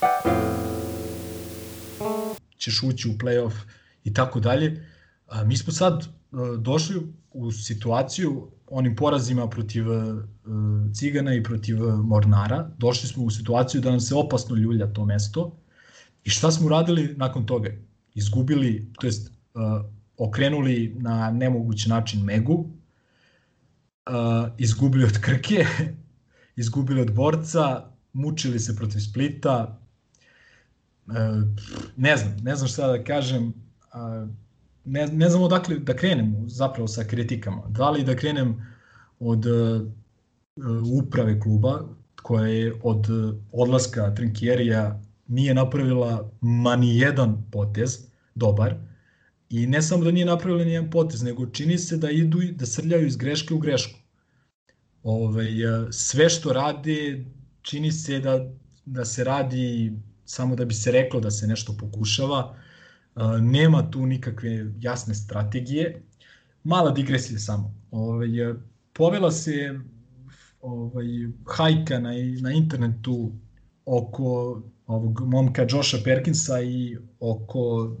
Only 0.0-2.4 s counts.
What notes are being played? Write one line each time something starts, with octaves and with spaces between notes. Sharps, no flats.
B4 D5 E5 F#5 G5
F2 A2 B3 F4 G4 F5
G#3 A3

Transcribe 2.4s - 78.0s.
ćeš ući u playoff i tako dalje. Mi smo sad a, došli u situaciju onim porazima protiv uh, Cigana i protiv uh, Mornara, došli smo u situaciju da nam se opasno ljulja to mesto. I šta smo uradili nakon toga? Izgubili, to jest uh, okrenuli na nemogući način Megu, izgubili od Krke, izgubili od Borca, mučili se protiv Splita, ne znam, ne znam šta da kažem, ne, ne znam odakle da krenem zapravo sa kritikama. Da li da krenem od uh, uprave kluba koja je od uh, odlaska Trinkjerija nije napravila ma ni jedan potez dobar i ne samo da nije napravila ni jedan potez, nego čini se da idu da srljaju iz greške u grešku. Ove, sve što rade čini se da, da se radi samo da bi se reklo da se nešto pokušava, nema tu nikakve jasne strategije. Mala digresija samo. Ovaj, povela se ovaj, hajka na, na internetu oko ovog momka Josha Perkinsa i oko